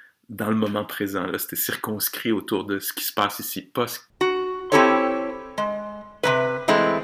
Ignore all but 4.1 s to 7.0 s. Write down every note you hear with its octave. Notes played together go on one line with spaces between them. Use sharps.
F#4
C4 E4 G4 A4 C5 C#5
G#3
C3 G3 B4
E3 G#3 A3 C4